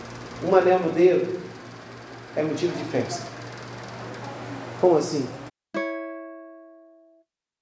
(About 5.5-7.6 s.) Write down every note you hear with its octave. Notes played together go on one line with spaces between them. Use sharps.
E4 C#5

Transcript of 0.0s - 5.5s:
Um anel no dedo é motivo de festa. Como assim?